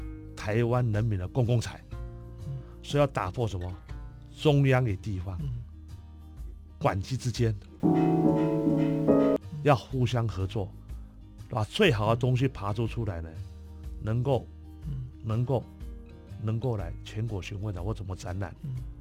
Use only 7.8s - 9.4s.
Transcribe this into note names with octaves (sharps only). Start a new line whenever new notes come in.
C#3 E3 A3 D#4 F#4
D#3 A3 E4 A4 C#5
D#3 A3 C#4
A3 C#4 G#4 B4 D#5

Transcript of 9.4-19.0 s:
要互相合作，把最好的东西爬出出来呢，能够，能够，能够来全国询问的我怎么展览，